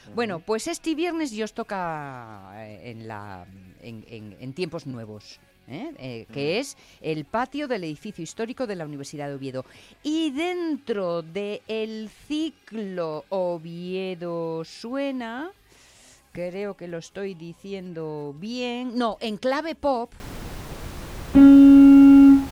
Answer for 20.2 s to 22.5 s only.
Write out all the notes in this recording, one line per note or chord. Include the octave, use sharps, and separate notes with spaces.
C#4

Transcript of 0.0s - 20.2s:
Bueno, pues este viernes ya os toca eh, en, la, en, en- en tiempos nuevos. ¿eh? Eh, que es el patio del edificio histórico de la Universidad de Oviedo. Y dentro del ciclo Oviedo suena, creo que lo estoy diciendo bien. No, en clave pop.